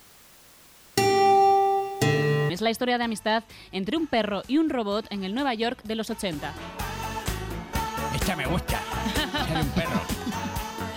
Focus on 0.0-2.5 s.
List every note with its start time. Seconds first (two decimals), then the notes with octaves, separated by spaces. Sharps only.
0.97 G4
2.02 D3